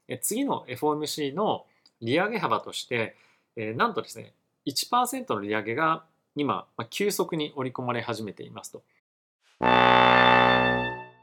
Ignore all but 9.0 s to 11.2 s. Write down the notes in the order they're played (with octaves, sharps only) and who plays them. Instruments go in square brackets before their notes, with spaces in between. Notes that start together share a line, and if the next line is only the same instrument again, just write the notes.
[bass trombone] B1 [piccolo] A5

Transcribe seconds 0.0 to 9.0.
次の FOMC の 利上げ幅として、なんとですね、1%の利上げが 今、急速に織り込まれ始めていますと。